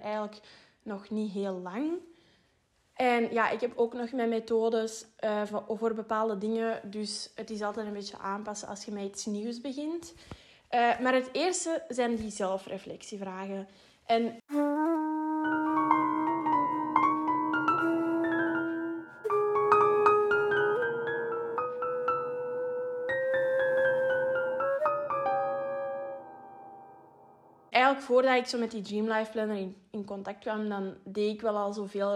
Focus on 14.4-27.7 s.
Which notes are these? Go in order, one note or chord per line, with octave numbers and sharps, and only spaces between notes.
D4
D#4
E4
D#4
F#6
F6
D6
C#6
C6
B5
E4 A#5
D#4 A#5
D4 B5
D#4
C6
C#6
B5
F6
F4 E6
E4 F6
A6
G#6
G6
F#6
F6
A4
G#4 D6
C#6
D#6
D6
D#6
F6
G6
F#6
B4
A#4 G6
G#6
E6
B4 D#6
E6
E6
C5 A#6
A6
G#6
G#6
G6
F#6
F6
C#5 E6
D#5
D5 D#6
C#5 D6
G5